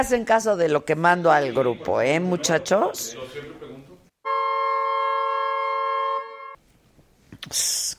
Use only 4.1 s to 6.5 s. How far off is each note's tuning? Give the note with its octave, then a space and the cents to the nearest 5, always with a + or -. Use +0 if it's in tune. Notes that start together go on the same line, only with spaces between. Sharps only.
A4 +45 C#5 -10 C6 +30